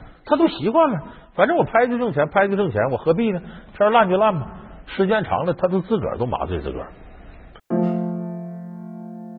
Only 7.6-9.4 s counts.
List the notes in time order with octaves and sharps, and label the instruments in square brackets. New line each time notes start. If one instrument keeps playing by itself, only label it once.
[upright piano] F3 A3